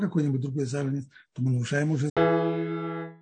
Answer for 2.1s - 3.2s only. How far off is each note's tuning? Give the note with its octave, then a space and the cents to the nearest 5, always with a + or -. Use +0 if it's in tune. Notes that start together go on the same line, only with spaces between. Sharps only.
E3 +0 E4 +40 G#4 +20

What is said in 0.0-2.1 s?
какой-нибудь другой саженец, то мы нарушаем уже